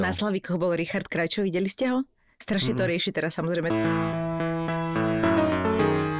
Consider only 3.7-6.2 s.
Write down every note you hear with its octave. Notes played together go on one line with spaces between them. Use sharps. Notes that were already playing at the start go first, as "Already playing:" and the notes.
Already playing: A2 E4 E5
E3
E3
E3
E3 E4 E5
A2
F#2 E4 E5
D#4 D#5
F#2
A3 A4
D#3 G#4